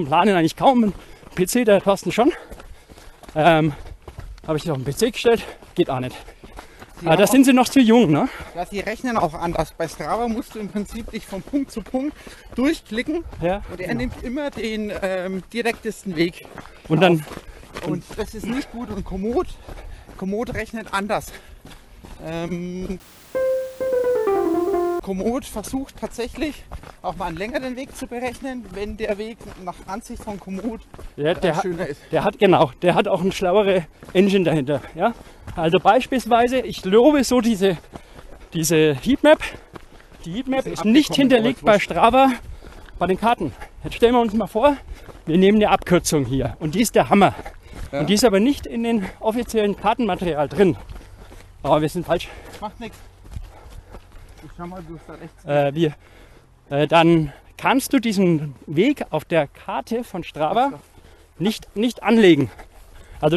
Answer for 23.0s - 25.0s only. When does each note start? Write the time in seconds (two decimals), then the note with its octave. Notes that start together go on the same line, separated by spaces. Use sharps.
23.35 C5
23.80 C5
23.92 B4
24.04 B4
24.15 A4
24.27 G4
24.35 F4
24.45 E4
24.54 F4
24.67 G4
24.73 F4